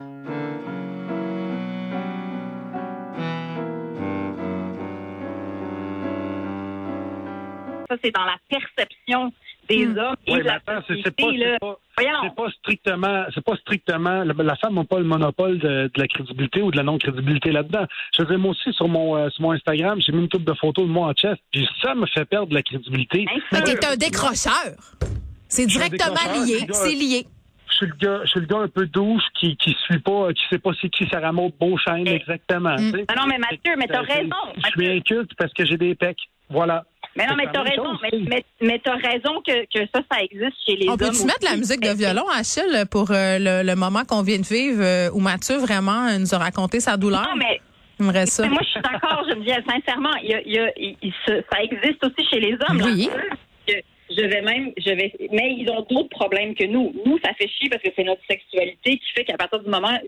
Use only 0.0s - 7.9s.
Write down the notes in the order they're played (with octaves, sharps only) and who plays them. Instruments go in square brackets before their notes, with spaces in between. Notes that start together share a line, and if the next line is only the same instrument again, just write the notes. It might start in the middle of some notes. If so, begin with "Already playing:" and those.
Already playing: [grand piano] C#3
[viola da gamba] D3 [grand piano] E3 A#3 E4
[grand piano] C#3 [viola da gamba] F#3
[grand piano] E3 A#3 E4
B2
G3 C#4 F#4
B2
G3 C#4 F#4
[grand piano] B2 [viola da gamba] E3
[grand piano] A#3 E4
[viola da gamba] G2 [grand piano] B2
[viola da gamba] F#2 [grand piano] A#3 E4
[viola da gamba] G2 [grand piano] F#3
[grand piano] C#4 E4
F#3
C#4 E4
G3
C#4 E4
G3
C#4 E4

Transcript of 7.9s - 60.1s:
Ça, c'est dans la perception des hommes et Oui, de la attends, c'est c'est société. c'est pas, Voyons. c'est pas strictement, c'est pas strictement, la, femme n'a pas le monopole de, de la crédibilité ou de la non-crédibilité là-dedans. Je veux moi aussi, sur mon, euh, sur mon Instagram, j'ai mis une couple de photos de moi en chest, puis ça me fait perdre de la crédibilité. Mais t'es un décrocheur. C'est directement lié. C'est lié. Je suis le gars, je suis le gars un peu douche qui, qui suit pas, qui sait pas c'est qui Sarah Maud Beauchesne Eh. exactement. tu sais. Non, non, mais Mathieu, mais t'as Euh, raison. Je suis Mathieu. inculte parce que j'ai des pecs. Voilà. Mais non, mais t'as raison. chose, Mais, t'as raison que, que ça, ça existe chez les On hommes. peut-tu mettre la musique de violon, Achille, pour euh, le, le moment qu'on vient de vivre, euh, où Mathieu vraiment nous a raconté sa douleur? Non, mais, J'aimerais ça. mais moi, je suis d'accord, Geneviève, sincèrement. Il y a, il y a, il- il se- ça existe aussi chez les hommes. Oui. là. Que Je vais même, je vais, mais ils ont d'autres problèmes que nous. Nous, ça fait chier parce que c'est notre sexualité qui fait qu'à partir du moment